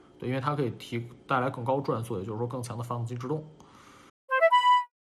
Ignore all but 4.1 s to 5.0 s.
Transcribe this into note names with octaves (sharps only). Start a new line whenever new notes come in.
C5
E5
B5